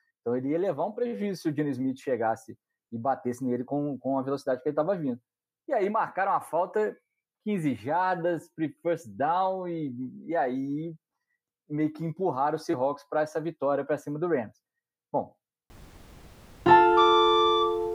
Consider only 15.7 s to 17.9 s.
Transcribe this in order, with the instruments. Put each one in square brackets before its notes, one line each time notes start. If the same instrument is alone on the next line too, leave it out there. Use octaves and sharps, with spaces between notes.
[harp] F4 A4 A5
[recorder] D6